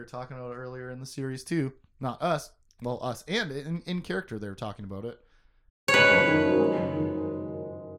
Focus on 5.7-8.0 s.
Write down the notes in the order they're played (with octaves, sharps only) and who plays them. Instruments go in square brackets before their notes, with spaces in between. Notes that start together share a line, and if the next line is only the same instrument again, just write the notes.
[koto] C#5
[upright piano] G#3 [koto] B4
[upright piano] F#1
D#3
F#2
G#3
F#1
D#3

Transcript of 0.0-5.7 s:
were talking about earlier in the series too. Not us, well, us and in, in character they were talking about it